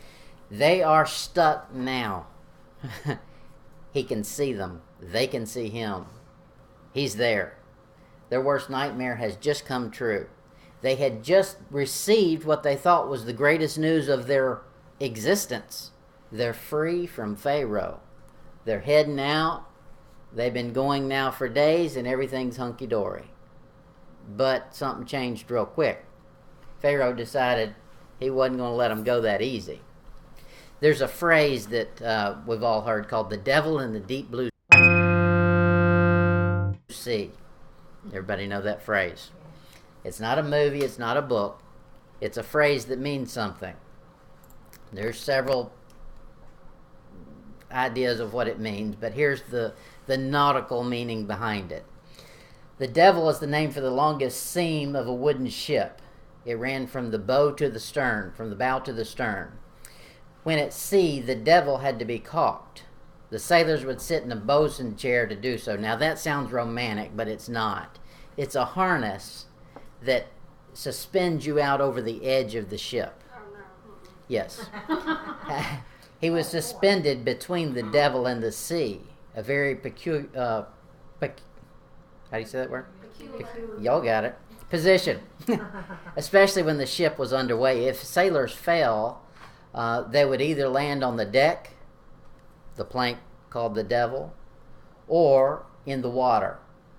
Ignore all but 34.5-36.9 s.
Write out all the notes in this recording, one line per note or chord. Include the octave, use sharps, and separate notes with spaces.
G2 F3 D#7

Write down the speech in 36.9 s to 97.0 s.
sea. Everybody know that phrase? It's not a movie, it's not a book. It's a phrase that means something. There's several ideas of what it means, but here's the, the nautical meaning behind it. The devil is the name for the longest seam of a wooden ship. It ran from the bow to the stern, from the bow to the stern. When at sea, the devil had to be caulked. The sailors would sit in a bosun chair to do so. Now that sounds romantic, but it's not. It's a harness that suspends you out over the edge of the ship. Yes. he was suspended between the devil and the sea. A very peculiar. Uh, pec- how do you say that word? Peculiar. Y'all got it. Position. Especially when the ship was underway. If sailors fell, uh, they would either land on the deck, the plank called the devil, or in the water.